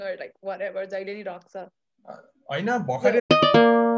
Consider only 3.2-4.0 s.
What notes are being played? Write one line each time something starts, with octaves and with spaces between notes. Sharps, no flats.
D#5
D5
A#3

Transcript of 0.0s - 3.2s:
or like whatever जहिले नि रक्छ होइन भर्खरै